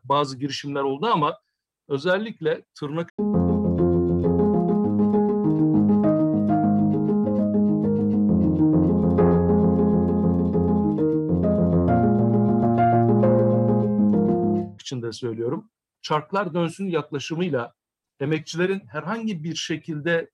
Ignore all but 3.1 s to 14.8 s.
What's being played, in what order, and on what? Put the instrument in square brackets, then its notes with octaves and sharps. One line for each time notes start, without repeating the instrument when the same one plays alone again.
[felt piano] G#3
F2
G#3
F2
F2 F4
F2
F2
F2 G#4
G#3
F3
G#3
G#2
G#3
G#3 G#4
G#3
D#3
D#3
G#2
G#3
D#3 D#5
D#3
G#2
D#3 F5
G#2
D#3
G#3
G#3
G#2 C5
G#2 D#5
G#3
D#3
G#2 A#4
G#2
G#2
F2
D#3
D#3
F2
G#3
F2
F2 G#4
F2
G#3
F2
G#3
F2
G#3
F2
G#3
F2 G#4
G#3
D#3
D#3 A#4
D#3
F2
G#3 D#5
F2
F2
A#2 F5
G#3
A#2
G#3
A#2
A#2
A#2 F5
A#2
G#3
A#2 C5
G#3
A#2
G#3
G#3
G#2
F3 A#4
F3
G#2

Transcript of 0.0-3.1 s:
bazı girişimler oldu ama özellikle tırnak